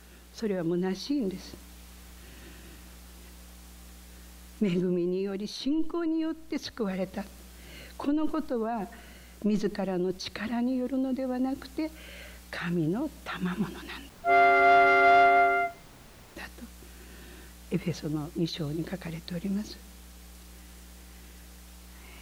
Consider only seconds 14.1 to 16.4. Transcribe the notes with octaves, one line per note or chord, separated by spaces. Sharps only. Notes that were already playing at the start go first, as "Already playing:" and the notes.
C#4 G4 F5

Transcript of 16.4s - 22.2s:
と。エフェソの2章に書かれております。